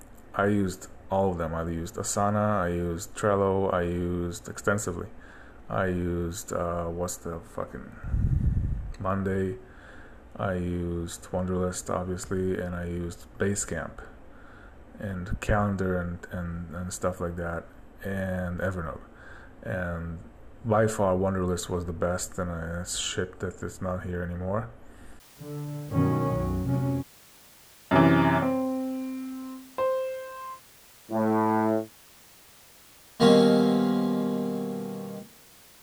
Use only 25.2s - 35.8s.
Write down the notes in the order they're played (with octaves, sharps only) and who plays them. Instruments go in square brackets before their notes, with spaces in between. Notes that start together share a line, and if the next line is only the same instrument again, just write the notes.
[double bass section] D3
G2 B2 D#3 F#3 C#4
B1 F#2 F#3
F1 C3 F#3 C#4
[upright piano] F#2 C3 E3
C4
C5
[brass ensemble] A2
[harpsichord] B2 D#3 G3 A#3 C4 C#4